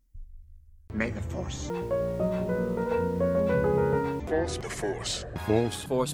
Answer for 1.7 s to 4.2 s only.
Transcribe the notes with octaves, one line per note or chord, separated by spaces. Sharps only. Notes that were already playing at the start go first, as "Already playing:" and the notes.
Already playing: F3 A#4
A#1
C#5
A#1
F#3 D#5
A#1
B4
A#3
A#3 A#4
B4
F2 A#4
F2 C#5
G#3 C#5
C#2 B4
G#4
C#2 A#4
C#3 A#4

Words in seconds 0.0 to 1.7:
May the Force.